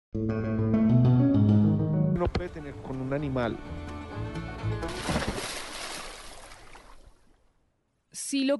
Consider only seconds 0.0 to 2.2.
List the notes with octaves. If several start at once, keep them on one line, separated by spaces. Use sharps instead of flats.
A2
A2
A2
A2
A3
B2
B2
C#4
G#2
G#2
D#3
D#3
F#3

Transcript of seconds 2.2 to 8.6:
uno puede tener con un animal. Si lo